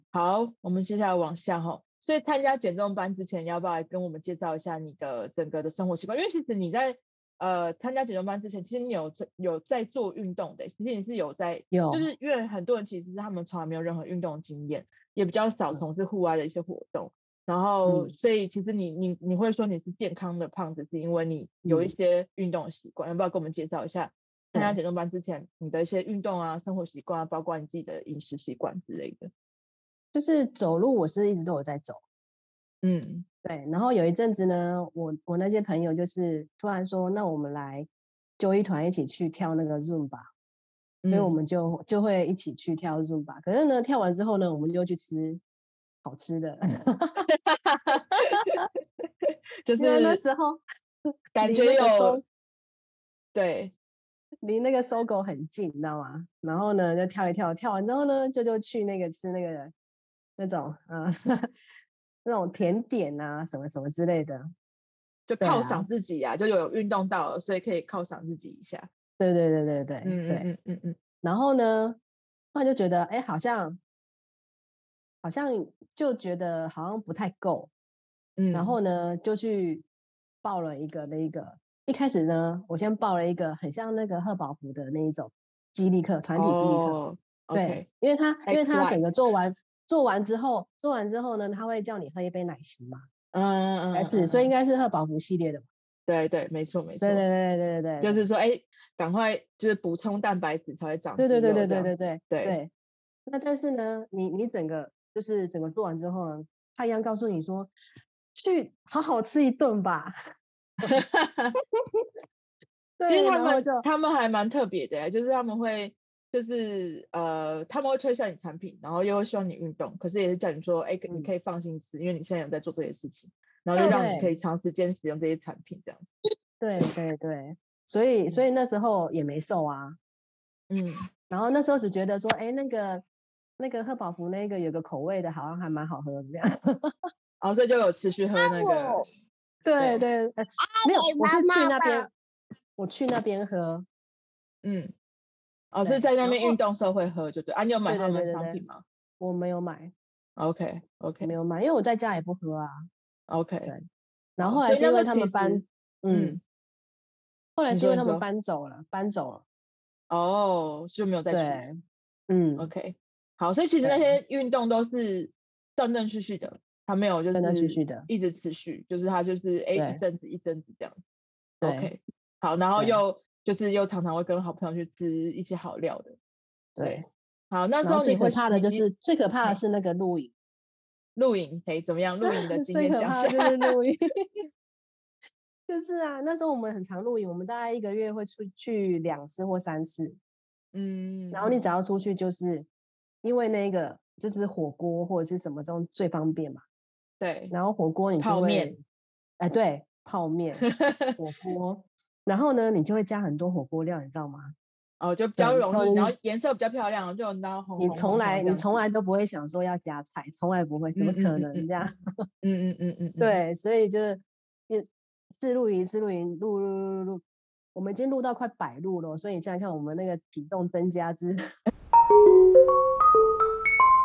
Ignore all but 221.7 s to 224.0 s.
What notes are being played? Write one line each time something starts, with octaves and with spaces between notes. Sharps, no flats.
A#5
G#4
F#4
C5
C#6
D#6
A4
E6
C#7
C6